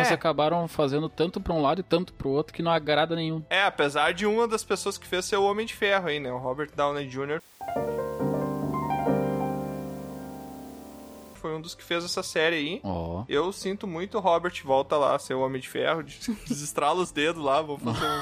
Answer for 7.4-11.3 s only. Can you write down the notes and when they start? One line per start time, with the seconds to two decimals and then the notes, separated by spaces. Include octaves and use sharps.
7.61 G5
7.68 F5
7.76 D2 A#4 D5
7.87 A#4
7.98 C5
8.19 D3 G3 C4 A#4
8.34 D5
8.41 C5
8.62 D2
8.74 C6
8.82 A#5
8.90 G5
8.99 F5
9.06 D3 G3 C4 A#4 D5
9.40 G5